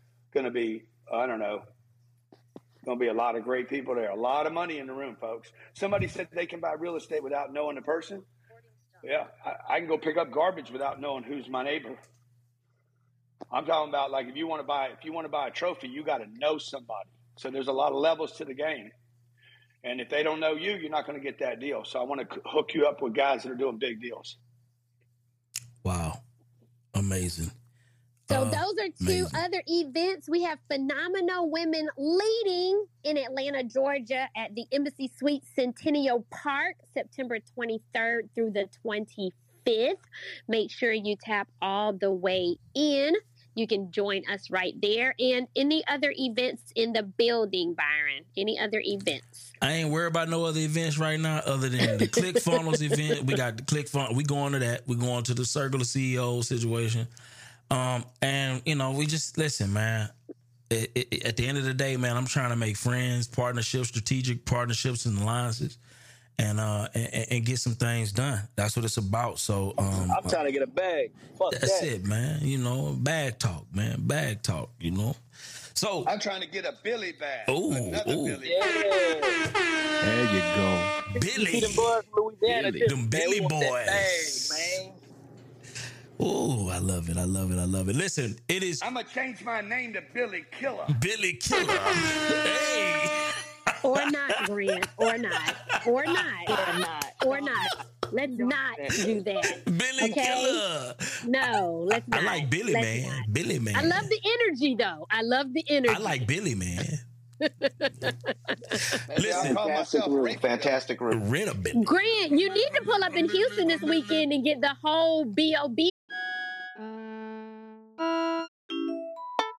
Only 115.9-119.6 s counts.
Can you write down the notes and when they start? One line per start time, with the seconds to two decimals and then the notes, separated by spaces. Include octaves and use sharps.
116.11 F#5 G#6
116.77 A3
118.00 E4 F6
118.69 C#4 E4 G4
118.88 E5
119.16 B5
119.39 A4